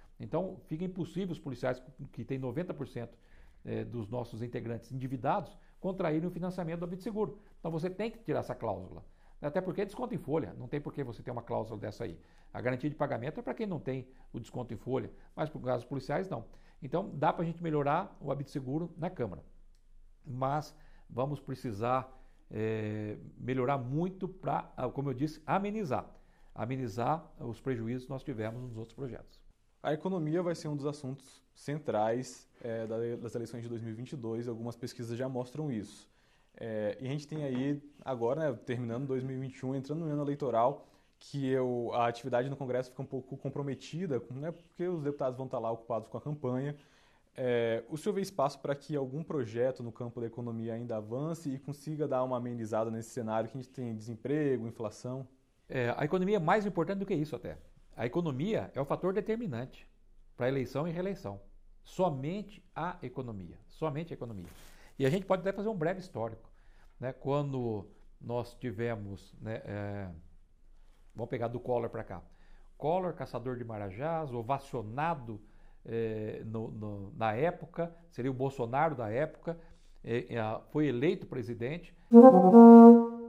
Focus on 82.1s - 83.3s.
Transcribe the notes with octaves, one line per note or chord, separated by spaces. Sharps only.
A#3
C4
F#3
F#3
A#3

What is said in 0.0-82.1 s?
Então, fica impossível os policiais que têm 90% é, dos nossos integrantes endividados contraírem o financiamento do Habite Seguro. Então, você tem que tirar essa cláusula. Até porque é desconto em folha, não tem por que você ter uma cláusula dessa aí. A garantia de pagamento é para quem não tem o desconto em folha, mas para os policiais não. Então, dá para a gente melhorar o hábito seguro na Câmara. Mas vamos precisar é, melhorar muito para, ah, como eu disse, amenizar. Amenizar os prejuízos que nós tivemos nos outros projetos. A economia vai ser um dos assuntos centrais é, das eleições de 2022, algumas pesquisas já mostram isso. É, e a gente tem aí, agora, né, terminando 2021, entrando no ano eleitoral, que eu, a atividade no Congresso fica um pouco comprometida, né, porque os deputados vão estar lá ocupados com a campanha. É, o senhor vê espaço para que algum projeto no campo da economia ainda avance e consiga dar uma amenizada nesse cenário que a gente tem desemprego, inflação? É, a economia é mais importante do que isso até. A economia é o fator determinante para eleição e reeleição. Somente a economia. Somente a economia. E a gente pode até fazer um breve histórico. Né? Quando nós tivemos né, é, Vamos pegar do Collor para cá. Collor, caçador de marajás, ovacionado é, no, no, na época, seria o Bolsonaro da época, é, é, foi eleito presidente.